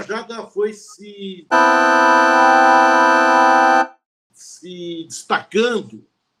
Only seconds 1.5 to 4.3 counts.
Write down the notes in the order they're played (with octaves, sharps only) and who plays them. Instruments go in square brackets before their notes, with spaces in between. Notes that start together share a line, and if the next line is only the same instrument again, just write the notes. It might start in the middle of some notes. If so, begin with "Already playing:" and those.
[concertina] B3 C4 E4 G5 A5 F#6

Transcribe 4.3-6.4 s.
se destacando